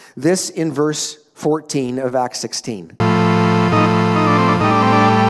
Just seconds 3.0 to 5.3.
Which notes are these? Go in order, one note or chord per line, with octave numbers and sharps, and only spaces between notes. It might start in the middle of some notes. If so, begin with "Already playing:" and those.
Already playing: A2 F3
A2 F3 D#4
D#4
D4
C4
D4
A2 G3 D#4
D4
C4
D4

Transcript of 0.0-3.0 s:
this in verse 14 of Acts 16.